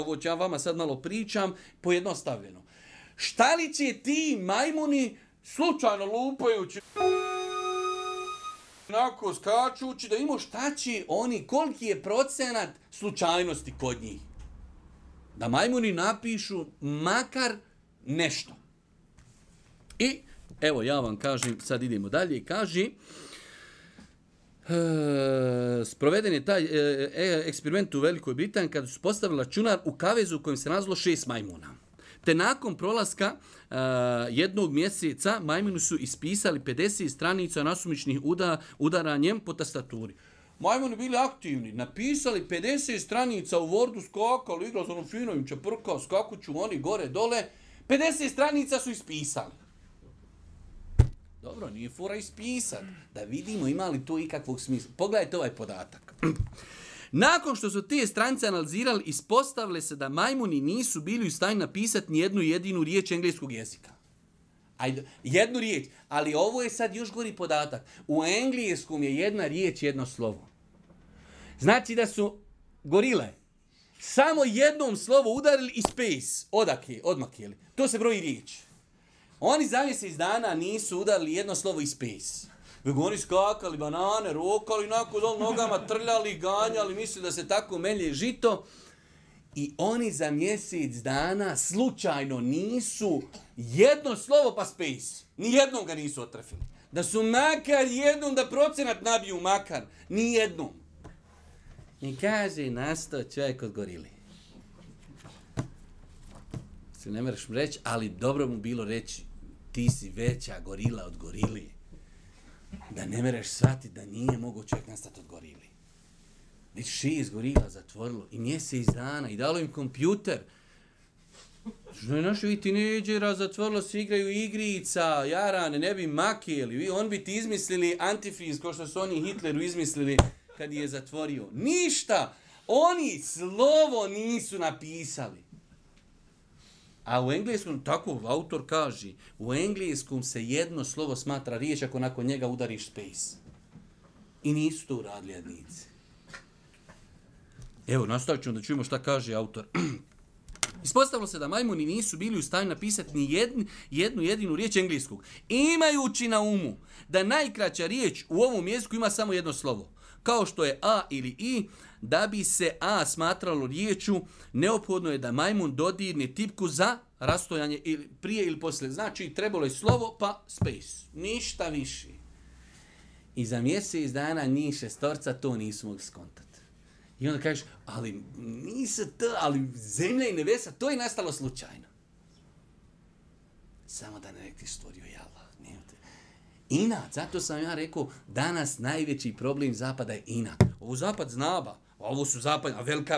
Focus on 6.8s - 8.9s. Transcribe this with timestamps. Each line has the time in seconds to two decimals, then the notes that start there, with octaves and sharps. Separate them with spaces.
6.96 F#4 G#4 D#6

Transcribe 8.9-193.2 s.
nako skačući, da imamo šta će oni, koliki je procenat slučajnosti kod njih. Da majmuni napišu makar nešto. I Evo, ja vam kažem, sad idemo dalje, kaži, E, sproveden je taj e, e, eksperiment u Velikoj Britaniji kada su postavili računar u kavezu u kojem se nazvalo šest majmuna. Te nakon prolaska e, jednog mjeseca majmunu su ispisali 50 stranica nasumičnih uda, udaranjem po tastaturi. Majmuni bili aktivni, napisali 50 stranica u Wordu, skakali, igrali s onom finovim čeprkao, skakuću oni gore, dole, 50 stranica su ispisali. Dobro, nije fora ispisat. Da vidimo ima li to ikakvog smisla. Pogledajte ovaj podatak. Nakon što su te stranice analizirali, ispostavile se da majmuni nisu bili u stanju napisati ni jednu jedinu riječ engleskog jezika. Ajde, jednu riječ. Ali ovo je sad još gori podatak. U engleskom je jedna riječ, jedno slovo. Znači da su gorile samo jednom slovo udarili i space, odakle, odmakili. To se broji riječ. Oni za mjesec dana nisu udarili jedno slovo i space. Vego oni skakali banane, rokali, nakon dol nogama, trljali, ganjali, mislili da se tako melje žito. I oni za mjesec dana slučajno nisu jedno slovo pa space. Ni jednom ga nisu otrefili. Da su makar jednom da procenat nabiju makar. Ni jednom. I kaže nastao čovjek od gorili ti ne mereš reći, ali dobro mu bilo reći ti si veća gorila od gorili. Da ne mereš shvatiti da nije mogo čovjek nastati od gorili. Već šest gorila zatvorilo i mjesec dana i dalo im kompjuter. Što je našo i tineđera zatvorilo se igraju igrica, jarane, ne bi makijeli. On bi ti izmislili antifriz, kao što su oni Hitleru izmislili kad je zatvorio. Ništa! Oni slovo nisu napisali. A u engleskom, tako autor kaže, u engleskom se jedno slovo smatra riječ ako nakon njega udariš space. I nisu to uradili jednici. Evo, nastavit ćemo da čujemo šta kaže autor. Ispostavilo se da majmuni nisu bili u stanju napisati ni jednu, jednu jedinu riječ engleskog. Imajući na umu da najkraća riječ u ovom jeziku ima samo jedno slovo kao što je A ili I, da bi se A smatralo riječu, neophodno je da majmun dodirne tipku za rastojanje ili prije ili poslije. Znači, trebalo je slovo, pa space. Ništa više. I za mjesec dana njih šestorca to nisu mogli skontati. I onda kažeš, ali nisa to, ali zemlja i nevesa, to je nastalo slučajno. Samo da ne rekli stvorio je Allah. Nije te. Inat, zato sam ja rekao, danas najveći problem zapada je inat. Ovo zapad znaba, ovo su zapad, a Velika